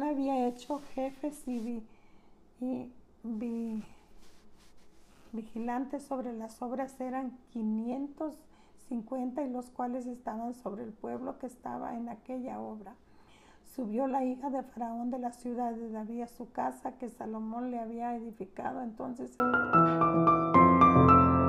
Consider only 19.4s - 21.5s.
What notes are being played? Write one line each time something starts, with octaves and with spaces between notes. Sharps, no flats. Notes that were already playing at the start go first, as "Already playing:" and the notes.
Already playing: B3 E6 F6
F6
E3 E6
D6
E3
D6
F2 C6
D6
F1
E6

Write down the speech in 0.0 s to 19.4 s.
había hecho jefes y, vigilantes sobre las obras eran 550 y los cuales estaban sobre el pueblo que estaba en aquella obra. Subió la hija de Faraón de la ciudad de David a su casa que Salomón le había edificado, entonces